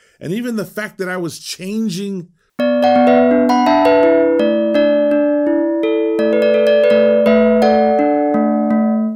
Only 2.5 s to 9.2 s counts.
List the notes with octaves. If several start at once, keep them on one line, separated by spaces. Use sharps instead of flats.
B3 D5
D5 F#5
B3
B4 E5
D4
F#5 B5
D4 E5 A5
B4 E5
E4 B4
A3 D5
D4 D5
D4
E4
A4
A3 D5
B4
D5
A4
D5
B4
A3 D5
A3 B4 E5
A4 D5 F#5
D4
A3
A3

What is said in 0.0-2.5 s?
And even the fact that I was changing